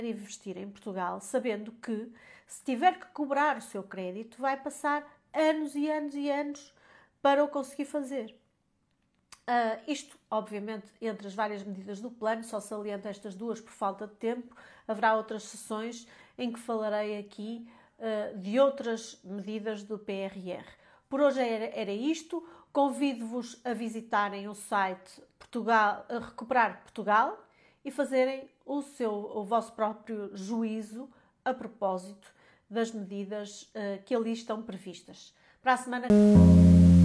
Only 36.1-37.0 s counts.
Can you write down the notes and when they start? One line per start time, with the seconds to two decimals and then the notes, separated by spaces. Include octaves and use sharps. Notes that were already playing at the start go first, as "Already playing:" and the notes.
Already playing: G#3
36.35 F2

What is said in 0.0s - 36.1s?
investir em Portugal sabendo que, se tiver que cobrar o seu crédito, vai passar anos e anos e anos para o conseguir fazer. Uh, isto, obviamente, entre as várias medidas do plano, só saliento estas duas por falta de tempo. Haverá outras sessões em que falarei aqui uh, de outras medidas do PRR. Por hoje era, era isto. Convido-vos a visitarem o site Portugal, a Recuperar Portugal e fazerem o, seu, o vosso próprio juízo a propósito das medidas uh, que ali estão previstas. Para a semana